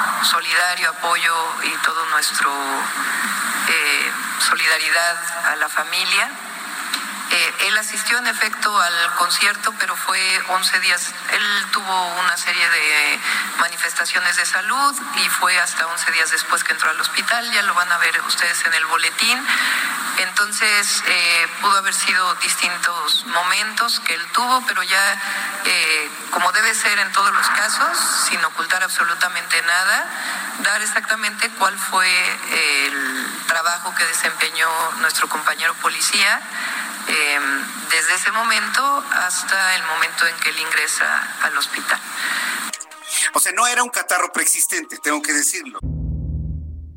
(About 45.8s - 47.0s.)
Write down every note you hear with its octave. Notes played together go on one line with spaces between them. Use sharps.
D1 A#1 D#2 C4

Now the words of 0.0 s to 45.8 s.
solidario, apoyo y todo nuestro eh, solidaridad a la familia eh, él asistió en efecto al concierto, pero fue 11 días. Él tuvo una serie de manifestaciones de salud y fue hasta 11 días después que entró al hospital. Ya lo van a ver ustedes en el boletín. Entonces, eh, pudo haber sido distintos momentos que él tuvo, pero ya, eh, como debe ser en todos los casos, sin ocultar absolutamente nada, dar exactamente cuál fue el trabajo que desempeñó nuestro compañero policía Em, desde ese momento hasta el momento en que él ingresa al hospital. O sea, no era un catarro preexistente, tengo que decirlo.